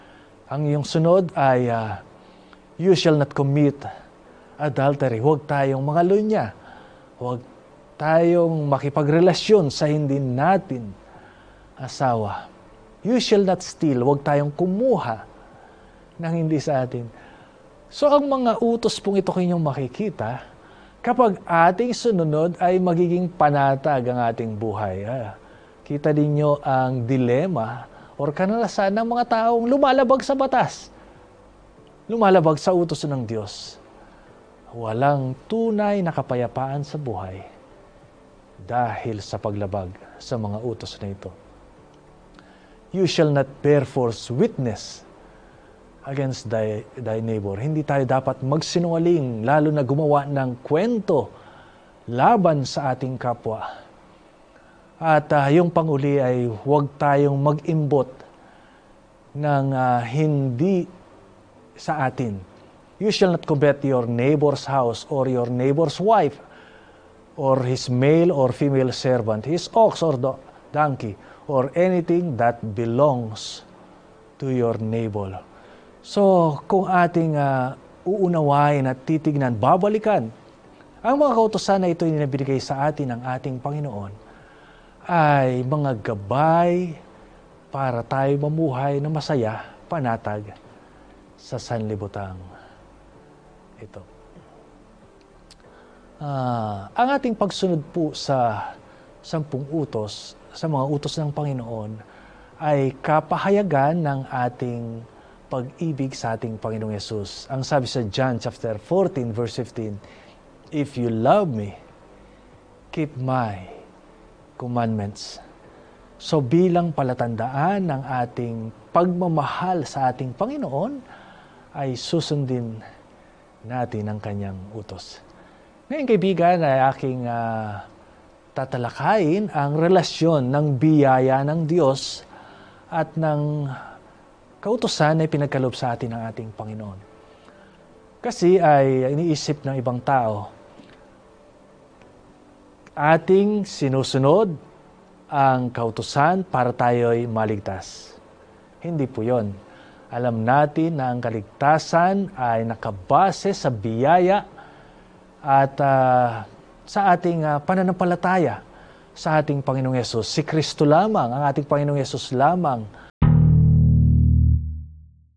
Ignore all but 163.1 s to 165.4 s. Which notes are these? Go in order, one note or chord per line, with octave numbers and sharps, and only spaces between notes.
D#1 D#2